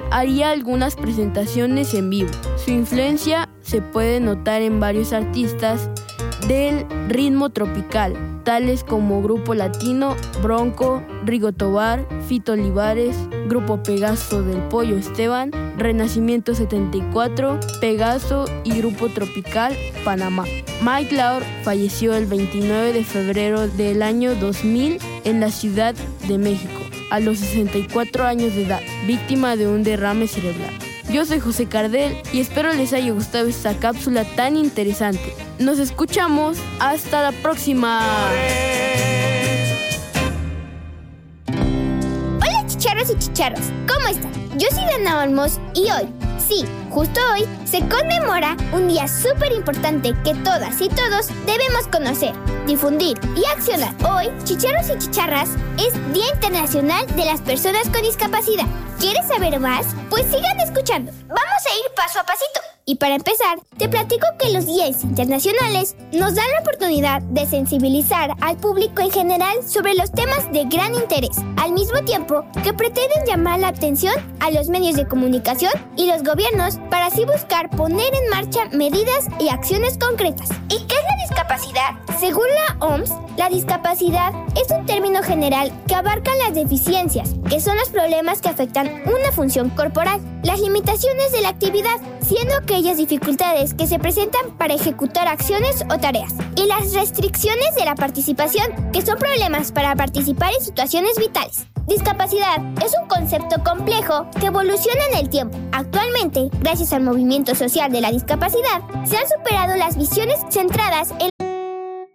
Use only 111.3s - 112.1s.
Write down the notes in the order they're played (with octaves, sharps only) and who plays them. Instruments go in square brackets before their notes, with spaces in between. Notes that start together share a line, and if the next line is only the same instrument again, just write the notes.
[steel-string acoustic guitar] F#4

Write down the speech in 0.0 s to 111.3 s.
haría algunas presentaciones en vivo. Su influencia se puede notar en varios artistas del ritmo tropical, tales como Grupo Latino, Bronco, Rigo Tobar, Fito Olivares, Grupo Pegaso del Pollo Esteban, Renacimiento 74, Pegaso y Grupo Tropical Panamá. Mike Laur falleció el 29 de febrero del año 2000 en la Ciudad de México, a los 64 años de edad, víctima de un derrame cerebral. Yo soy José Cardel y espero les haya gustado esta cápsula tan interesante. Nos escuchamos. Hasta la próxima. Hola chicharros y chicharros, ¿cómo están? Yo soy Dana Olmos y hoy, sí, justo hoy, se conmemora un día súper importante que todas y todos debemos conocer, difundir y accionar. Hoy, chicharros y chicharras, es Día Internacional de las Personas con Discapacidad. ¿Quieres saber más? Pues sigan escuchando. Vamos a ir paso a pasito. Y para empezar, te platico que los días internacionales nos dan la oportunidad de sensibilizar al público en general sobre los temas de gran interés, al mismo tiempo que pretenden llamar la atención a los medios de comunicación y los gobiernos para así buscar poner en marcha medidas y acciones concretas. ¿Y qué es la discapacidad? Según la OMS, la discapacidad es un término general que abarca las deficiencias, que son los problemas que afectan una función corporal, las limitaciones de la actividad, siendo aquellas dificultades que se presentan para ejecutar acciones o tareas, y las restricciones de la participación, que son problemas para participar en situaciones vitales. Discapacidad es un concepto complejo que evoluciona en el tiempo. Actualmente, gracias al movimiento social de la discapacidad, se han superado las visiones centradas en